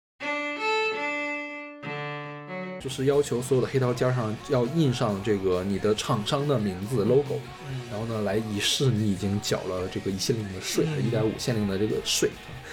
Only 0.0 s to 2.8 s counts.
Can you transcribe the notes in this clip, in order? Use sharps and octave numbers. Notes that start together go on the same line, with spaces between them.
D4
A4
D4
D3
F#3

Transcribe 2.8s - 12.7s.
就是要求所有的黑桃尖儿上要印上这个你的厂商的名字 logo，嗯然后呢来以示你已经缴了这个一限令的税，嗯一点五限令的这个税啊，